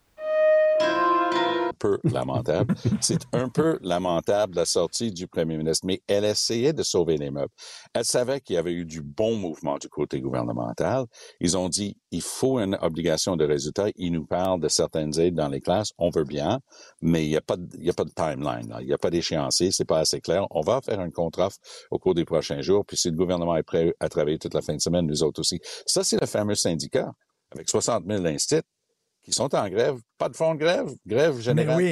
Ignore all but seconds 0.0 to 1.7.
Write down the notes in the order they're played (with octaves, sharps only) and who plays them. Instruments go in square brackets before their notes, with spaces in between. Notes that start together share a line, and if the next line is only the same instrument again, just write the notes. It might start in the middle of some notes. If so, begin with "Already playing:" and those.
[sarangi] D#5
[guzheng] E4 C5 [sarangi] F4
[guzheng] A#4 B4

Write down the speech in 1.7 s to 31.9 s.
peu lamentable. c'est un peu lamentable la sortie du premier ministre, mais elle essayait de sauver les meubles. Elle savait qu'il y avait eu du bon mouvement du côté gouvernemental. Ils ont dit, il faut une obligation de résultat. Ils nous parlent de certaines aides dans les classes. On veut bien, mais il n'y a pas de, il y a pas de timeline, Il n'y a pas d'échéancier. C'est pas assez clair. On va faire un contrat au cours des prochains jours. Puis si le gouvernement est prêt à travailler toute la fin de semaine, nous autres aussi. Ça, c'est le fameux syndicat avec 60 000 instituts qui sont en grève, pas de fonds de grève, grève générale oui,